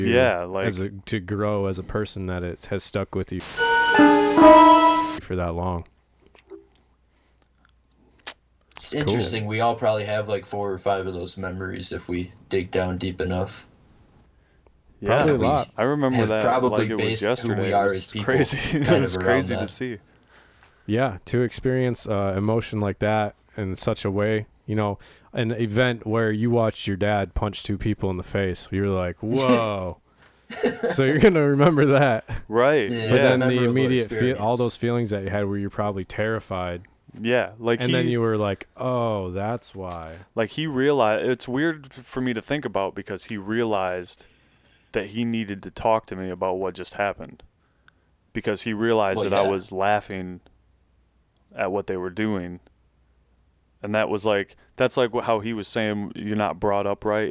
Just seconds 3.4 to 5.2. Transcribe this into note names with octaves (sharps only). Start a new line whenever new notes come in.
A#4 F#6
D4 G#4 A5
D#4 E4 E5 B5